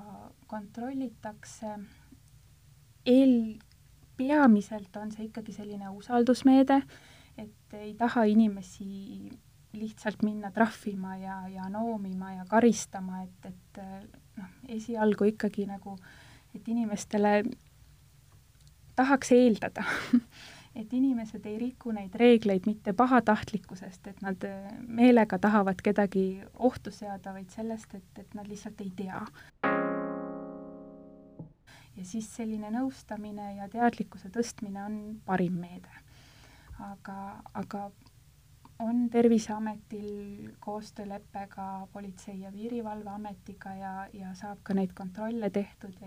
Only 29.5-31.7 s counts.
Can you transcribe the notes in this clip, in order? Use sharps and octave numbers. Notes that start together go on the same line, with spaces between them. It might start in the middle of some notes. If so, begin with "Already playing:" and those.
F3 G#3 C4 C#4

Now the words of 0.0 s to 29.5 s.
kontrollitakse eel, peamiselt on see ikkagi selline usaldusmeede, et ei taha inimesi lihtsalt minna trahvima ja, ja noomima ja karistama, et, et noh, esialgu ikkagi nagu, et inimestele tahaks eeldada et inimesed ei riku neid reegleid mitte pahatahtlikkusest, et nad meelega tahavad kedagi ohtu seada, vaid sellest, et, et nad lihtsalt ei tea.